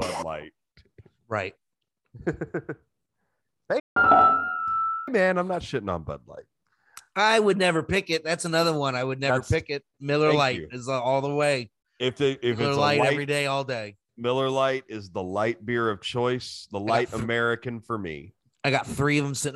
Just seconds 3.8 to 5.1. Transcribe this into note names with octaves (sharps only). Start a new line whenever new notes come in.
F6
E6
F#5
E6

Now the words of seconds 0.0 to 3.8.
Bud Light. right. hey